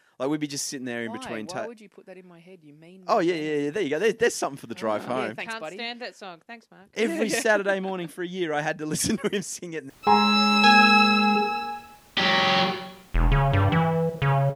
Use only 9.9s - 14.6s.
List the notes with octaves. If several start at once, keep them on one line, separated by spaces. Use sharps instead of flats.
G#3 G#4 G#5 A#5 C6 E6
A#3 G#5
F#3 G4
E1
C#3
G2
E3
C#3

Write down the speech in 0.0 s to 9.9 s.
Like we'd be just sitting there in Why? between. Why ta- would you put that in my head? You mean? oh yeah, yeah, yeah. There you go. There, there's something for the drive Oh, yeah, home. thanks, Can't buddy. stand that song. Thanks, Mark. Every Saturday morning for a year, I had to listen to him sing it and